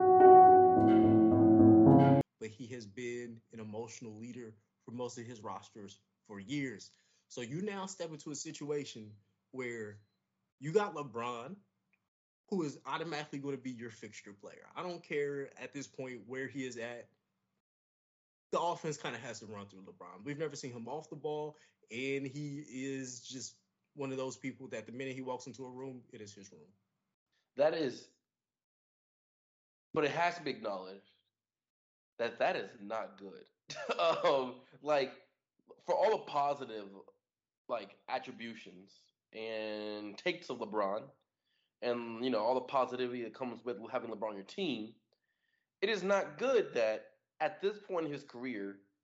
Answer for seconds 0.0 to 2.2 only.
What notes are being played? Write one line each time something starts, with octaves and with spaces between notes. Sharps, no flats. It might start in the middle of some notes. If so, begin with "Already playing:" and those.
Already playing: F#4
F#4
F#4
A2
A2
A2
A2
C#3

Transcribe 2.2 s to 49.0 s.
but he has been an emotional leader for most of his rosters for years. So you now step into a situation where you got LeBron, who is automatically going to be your fixture player. I don't care at this point where he is at. The offense kind of has to run through LeBron. We've never seen him off the ball, and he is just one of those people that the minute he walks into a room, it is his room. That is, but it has to be acknowledged that that is not good. um, like for all the positive, like attributions and takes of LeBron, and you know all the positivity that comes with having LeBron on your team, it is not good that at this point in his career,